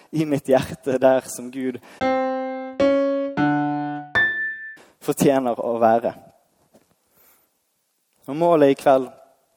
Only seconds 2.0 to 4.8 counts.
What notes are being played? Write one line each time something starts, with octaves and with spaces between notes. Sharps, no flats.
C4
C#4
D3
A6